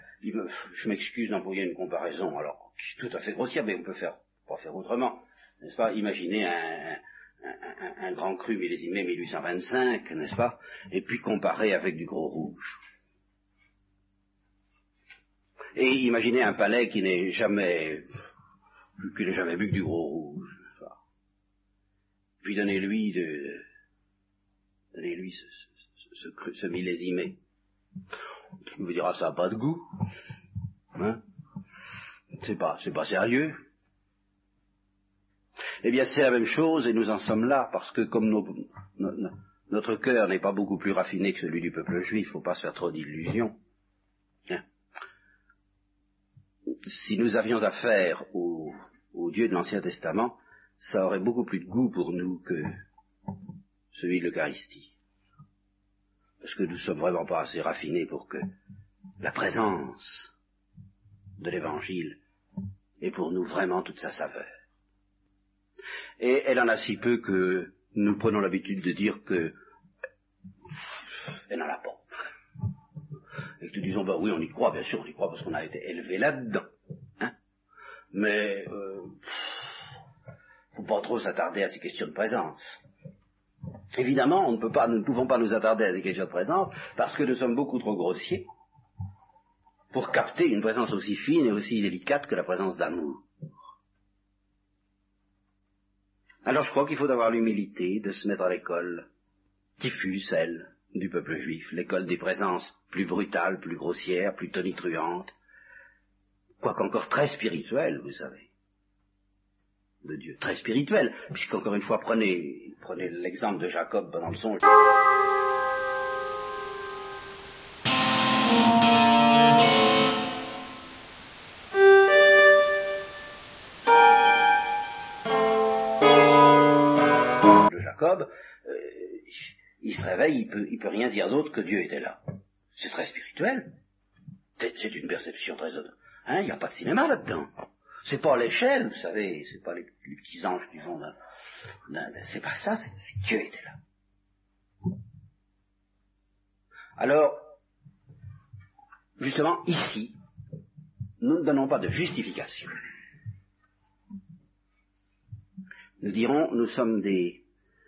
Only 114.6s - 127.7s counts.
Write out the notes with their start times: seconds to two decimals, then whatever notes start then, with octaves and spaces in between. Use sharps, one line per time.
114.63 G4 G#4 C5
117.87 A2 C4
118.46 A#3
118.82 D3
119.59 A2 C4 F#5
121.73 G4
122.09 D5
123.87 A#4 D5 G5 G#5
125.25 A3 C4
126.01 D3 A#3 B3 G#4
126.95 B2 B3
127.42 G#2 F#3 G#3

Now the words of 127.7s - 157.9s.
de Jacob, euh, il se réveille, il peut, il peut rien dire d'autre que Dieu était là. C'est très spirituel. C'est une perception très... Hein, il n'y a pas de cinéma là-dedans. C'est pas l'échelle, vous savez, c'est pas les, petits anges qui vont c'est pas ça, c'est Dieu était là. Alors, justement, ici, nous ne donnons pas de justification. Nous dirons, nous sommes des,